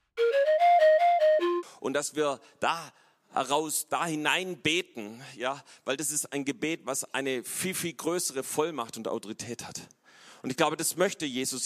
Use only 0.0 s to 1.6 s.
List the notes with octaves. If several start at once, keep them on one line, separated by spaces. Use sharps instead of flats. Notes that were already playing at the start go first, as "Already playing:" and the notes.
A#4
C#5
D#5
F5
D#5
F5
D#5
F4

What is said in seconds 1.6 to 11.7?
und dass wir da heraus da hinein beten, ja, weil das ist ein Gebet, was eine viel, viel größere Vollmacht und Autorität hat. Und ich glaube, das möchte Jesus.